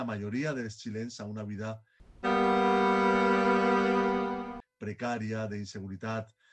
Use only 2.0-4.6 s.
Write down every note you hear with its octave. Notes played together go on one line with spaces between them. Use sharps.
G3 A#3 B3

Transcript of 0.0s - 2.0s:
la majoria dels xilens a una vida